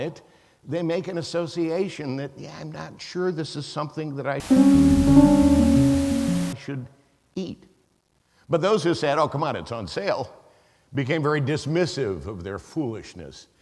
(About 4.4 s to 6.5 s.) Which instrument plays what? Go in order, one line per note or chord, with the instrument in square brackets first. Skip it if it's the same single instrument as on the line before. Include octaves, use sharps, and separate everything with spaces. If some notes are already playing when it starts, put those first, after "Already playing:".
[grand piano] C4
[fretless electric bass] G3 [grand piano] C#4
[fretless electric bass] D#2
F1
[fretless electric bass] D3 [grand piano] C#4
[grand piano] D4
[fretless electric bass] G3 [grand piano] C#4
[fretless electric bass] D#2
[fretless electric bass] A#3 [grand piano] C#4
[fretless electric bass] C3
E2
A#3
F3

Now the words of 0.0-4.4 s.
it, they make an association that, yeah, I'm not sure this is something that I